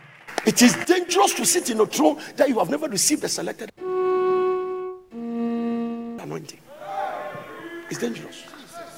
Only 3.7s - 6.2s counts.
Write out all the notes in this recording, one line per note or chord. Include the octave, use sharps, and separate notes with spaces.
F#4
A#3